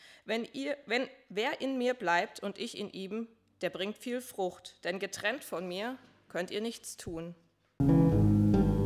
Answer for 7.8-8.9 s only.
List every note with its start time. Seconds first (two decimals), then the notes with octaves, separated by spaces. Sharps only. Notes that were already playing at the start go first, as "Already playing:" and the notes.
Already playing: E1 C#3
7.89 E3
8.12 G#1 G#2
8.54 G#1 G2 G3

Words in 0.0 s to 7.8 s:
Wenn ihr, wenn wer in mir bleibt und ich in ihm, der bringt viel Frucht, denn getrennt von mir könnt ihr nichts tun.